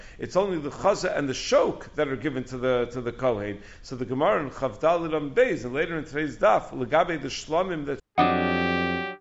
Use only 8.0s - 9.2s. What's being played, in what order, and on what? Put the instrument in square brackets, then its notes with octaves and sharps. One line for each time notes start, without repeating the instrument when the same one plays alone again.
[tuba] F2 [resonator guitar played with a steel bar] F#3 D4 D#5 [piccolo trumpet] G4 [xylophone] F#5